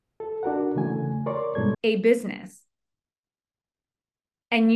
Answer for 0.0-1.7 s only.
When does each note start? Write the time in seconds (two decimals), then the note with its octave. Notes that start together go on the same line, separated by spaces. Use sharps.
0.20 A4
0.43 D4 F#4 A#4 F#5
0.75 C#3 E3 A3 G#5
1.26 A#4 C#5 D5 C6 C#6
1.55 G#2 B2 G3 A4 G#6